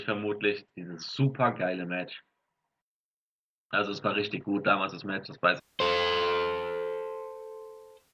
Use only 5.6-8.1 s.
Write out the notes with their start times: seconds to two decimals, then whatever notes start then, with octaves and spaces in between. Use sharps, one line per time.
5.80 A4 C5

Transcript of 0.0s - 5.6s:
vermutlich dieses super geile Match. Also es war richtig gut damals das Match, das weiß